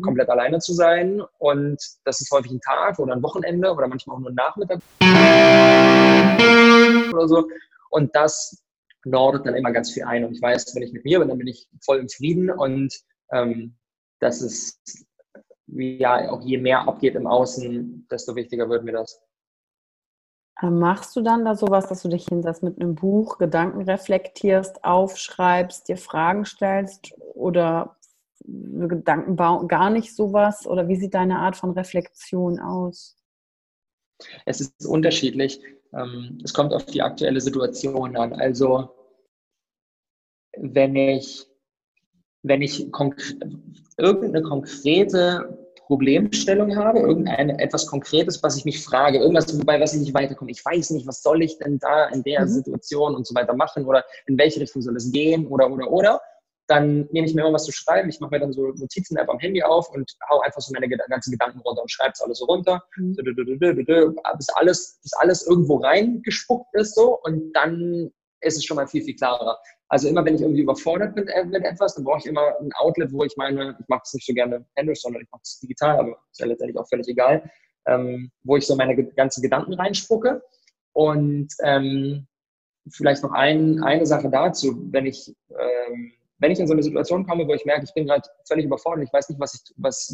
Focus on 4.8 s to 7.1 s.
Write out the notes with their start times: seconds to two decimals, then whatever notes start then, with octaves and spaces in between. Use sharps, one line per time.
5.02 F#3
5.15 G3 E4
6.39 A#3